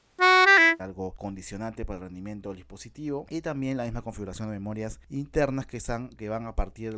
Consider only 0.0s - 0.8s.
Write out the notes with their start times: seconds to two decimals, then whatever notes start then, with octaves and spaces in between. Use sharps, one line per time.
0.21 F#4
0.46 G4
0.58 E4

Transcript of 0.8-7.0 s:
algo condicionante para el rendimiento del dispositivo. Y también la misma configuración de memorias internas que, están, que van a partir de